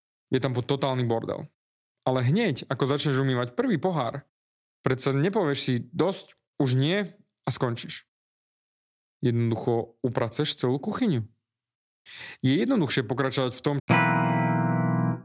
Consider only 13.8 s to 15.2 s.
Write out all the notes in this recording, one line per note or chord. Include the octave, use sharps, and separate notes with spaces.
B1 E3 A#3 C4 B4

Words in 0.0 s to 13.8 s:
je tam totálny bordel. Ale hneď, ako začneš umývať prvý pohár, predsa nepovieš si dosť, už nie a skončíš. Jednoducho upraceš celú kuchyňu. Je jednoduchšie pokračovať v tom,